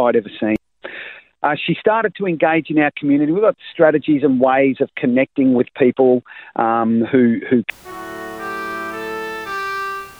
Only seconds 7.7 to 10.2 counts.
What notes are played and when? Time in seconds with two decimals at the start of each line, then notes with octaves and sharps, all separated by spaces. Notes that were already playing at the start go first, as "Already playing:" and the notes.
7.84 A2 F#3 A3 F#4
8.38 G4
8.92 A4
9.45 G4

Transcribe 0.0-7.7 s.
I'd ever seen. Uh, she started to engage in our community. We've got strategies and ways of connecting with people um, who who